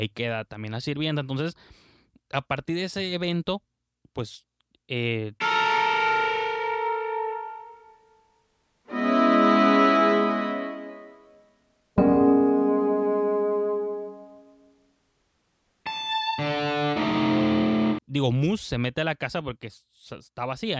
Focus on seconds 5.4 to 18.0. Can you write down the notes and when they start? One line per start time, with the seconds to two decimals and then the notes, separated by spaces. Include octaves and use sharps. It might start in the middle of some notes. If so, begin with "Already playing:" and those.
5.41 A4 A#4
8.91 G#3 B3 C#4 E4 D#5
11.98 G3 G#3 B3 C#4 A#4
15.87 A5
16.39 D3
16.96 A3 D#4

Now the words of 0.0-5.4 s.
ahí queda también la sirvienta. Entonces, a partir de ese evento, pues eh,